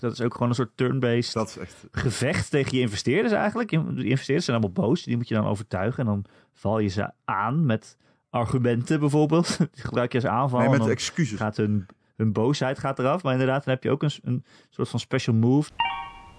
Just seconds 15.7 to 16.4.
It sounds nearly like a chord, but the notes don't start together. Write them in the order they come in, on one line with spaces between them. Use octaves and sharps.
A#5 G5 C#6